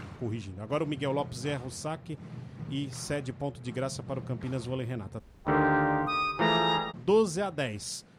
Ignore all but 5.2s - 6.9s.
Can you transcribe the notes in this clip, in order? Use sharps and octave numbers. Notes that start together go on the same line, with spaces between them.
D2 D3 D#3 D#4 F4 G4
D#6
E3 F3 G3 A3 G#4 A#5